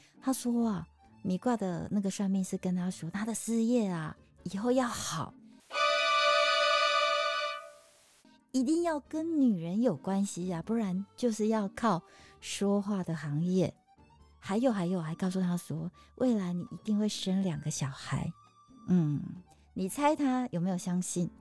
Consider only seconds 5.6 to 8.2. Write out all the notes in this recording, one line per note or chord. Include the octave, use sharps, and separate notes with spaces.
D5 E5 D6 D#6 F#6